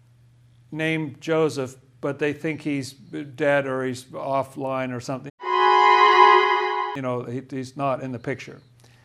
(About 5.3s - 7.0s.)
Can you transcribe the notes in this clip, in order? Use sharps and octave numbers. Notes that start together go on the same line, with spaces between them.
F#4 G#4 B5 C6